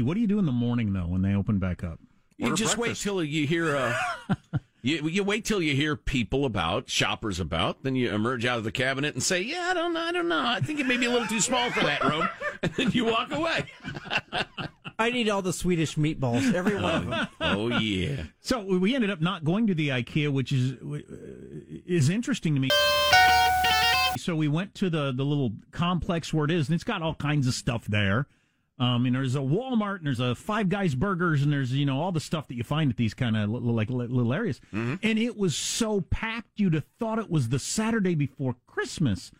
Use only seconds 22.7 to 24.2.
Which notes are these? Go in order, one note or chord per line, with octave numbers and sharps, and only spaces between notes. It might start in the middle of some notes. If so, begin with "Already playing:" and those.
Already playing: C5 D5
A#4 F#5
A#4
A#4
A4
A#4
C5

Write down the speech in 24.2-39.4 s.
So we went to the the little complex where it is, and it's got all kinds of stuff there. Um, and there's a Walmart, and there's a Five Guys Burgers, and there's you know all the stuff that you find at these kind of like li- little areas. And it was so packed, you'd have thought it was the Saturday before Christmas.